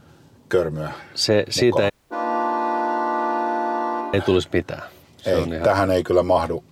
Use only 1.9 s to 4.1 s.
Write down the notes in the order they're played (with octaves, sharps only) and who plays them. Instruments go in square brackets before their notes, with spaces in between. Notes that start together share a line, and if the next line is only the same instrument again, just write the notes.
[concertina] A#3 D4 D#4 F4 G4 B4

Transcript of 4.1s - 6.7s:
ei tulisi mitään. Se Ei, ihan, tähän ei kyllä mahdu.